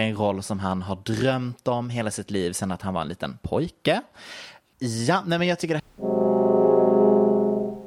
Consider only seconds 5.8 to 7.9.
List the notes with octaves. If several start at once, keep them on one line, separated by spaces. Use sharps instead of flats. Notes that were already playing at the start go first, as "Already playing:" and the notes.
C3 F#3 G#3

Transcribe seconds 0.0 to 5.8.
en roll som han har drömt om hela sitt liv sedan att han var en liten pojke. Ja, nej men jag tycker det